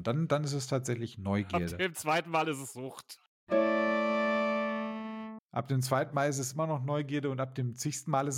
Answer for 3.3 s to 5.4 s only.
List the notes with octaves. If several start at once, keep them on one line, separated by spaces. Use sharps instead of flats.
A3 E4 C#5 D5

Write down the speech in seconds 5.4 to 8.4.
Ab dem zweiten Mal ist es immer noch Neugierde und ab dem zigsten Mal ist